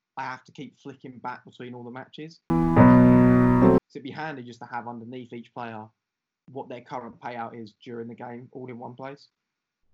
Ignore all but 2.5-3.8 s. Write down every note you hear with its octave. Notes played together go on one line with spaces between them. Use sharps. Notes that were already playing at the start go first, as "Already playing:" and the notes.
Already playing: E3 B3
B2 F#3 B3
F#3 A3 C4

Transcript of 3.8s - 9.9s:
So it'd be handy just to have underneath each player what their current payout is during the game, all in one place.